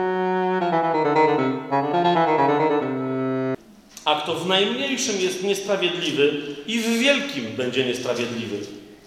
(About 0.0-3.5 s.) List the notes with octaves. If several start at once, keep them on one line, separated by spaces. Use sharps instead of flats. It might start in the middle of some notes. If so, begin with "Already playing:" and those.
Already playing: F#3
F3
E3
E3
D#3
D3
D#3
D3
C3
C#3
D3
F3
F3
E3
D#3
C#3
D3
D#3
D3
C3